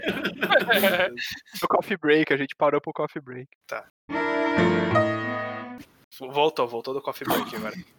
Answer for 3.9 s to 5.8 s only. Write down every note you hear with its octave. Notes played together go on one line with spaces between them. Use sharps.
D4 E4 A#4
G1 F3 A3
A2 D#5
B3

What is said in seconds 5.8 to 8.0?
Voltou, voltou do coffee break agora.